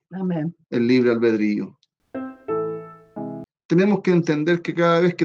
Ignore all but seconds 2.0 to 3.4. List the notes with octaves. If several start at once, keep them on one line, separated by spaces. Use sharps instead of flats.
C4 C5
A2 E3 A3 A4
C3 E3 G#3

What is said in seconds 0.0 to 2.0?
Amén. El libre albedrío.